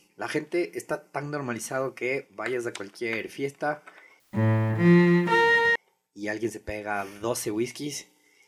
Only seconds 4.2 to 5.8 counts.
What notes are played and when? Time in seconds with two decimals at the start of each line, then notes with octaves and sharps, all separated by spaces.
4.34 A2
4.77 F3
5.30 A#4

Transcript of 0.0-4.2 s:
la gente está tan normalizado que vayas a cualquier fiesta